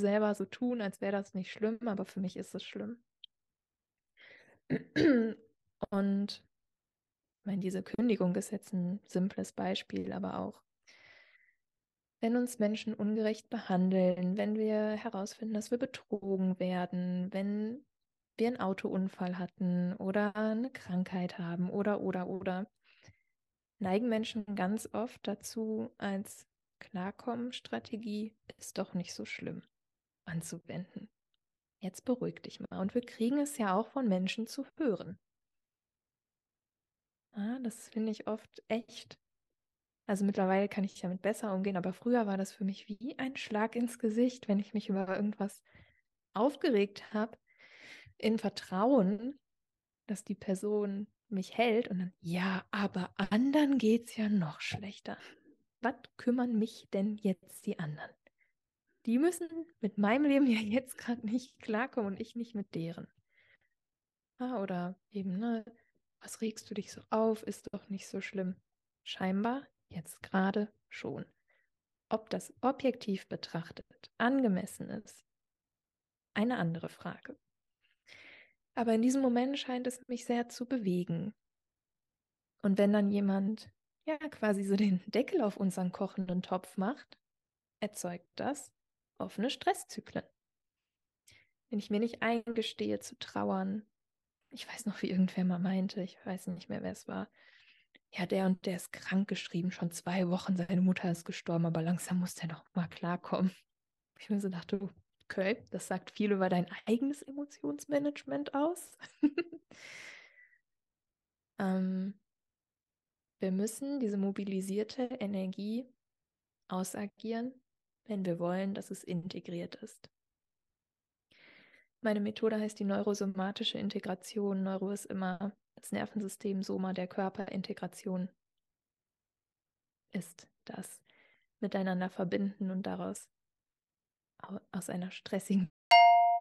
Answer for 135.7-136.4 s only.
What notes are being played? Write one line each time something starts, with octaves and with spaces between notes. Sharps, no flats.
F5 A#5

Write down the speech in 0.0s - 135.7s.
selber so tun, als wäre das nicht schlimm, aber für mich ist es schlimm. Und ich meine, diese Kündigung ist jetzt ein simples Beispiel, aber auch, wenn uns Menschen ungerecht behandeln, wenn wir herausfinden, dass wir betrogen werden, wenn wir einen Autounfall hatten oder eine Krankheit haben oder, oder, oder, neigen Menschen ganz oft dazu, als Klarkommen-Strategie ist doch nicht so schlimm anzuwenden. Jetzt beruhig dich mal. Und wir kriegen es ja auch von Menschen zu hören. Ah, das finde ich oft echt. Also mittlerweile kann ich damit besser umgehen, aber früher war das für mich wie ein Schlag ins Gesicht, wenn ich mich über irgendwas aufgeregt habe, in Vertrauen, dass die Person mich hält und dann, ja, aber anderen geht es ja noch schlechter was kümmern mich denn jetzt die anderen? Die müssen mit meinem Leben ja jetzt gerade nicht klarkommen und ich nicht mit deren. Ah, oder eben, ne, was regst du dich so auf, ist doch nicht so schlimm. Scheinbar jetzt gerade schon. Ob das objektiv betrachtet angemessen ist, eine andere Frage. Aber in diesem Moment scheint es mich sehr zu bewegen. Und wenn dann jemand ja quasi so den Deckel auf unseren kochenden Topf macht, erzeugt das offene Stresszyklen. Wenn ich mir nicht eingestehe zu trauern, ich weiß noch, wie irgendwer mal meinte, ich weiß nicht mehr, wer es war, ja, der und der ist krank geschrieben, schon zwei Wochen, seine Mutter ist gestorben, aber langsam muss der doch mal klarkommen. Ich mir so dachte, okay, das sagt viel über dein eigenes Emotionsmanagement aus. ähm, wir müssen diese mobilisierte Energie ausagieren, wenn wir wollen, dass es integriert ist. Meine Methode heißt die neurosomatische Integration. Neuro ist immer das Nervensystem, Soma der Körperintegration ist das Miteinander verbinden und daraus aus einer stressigen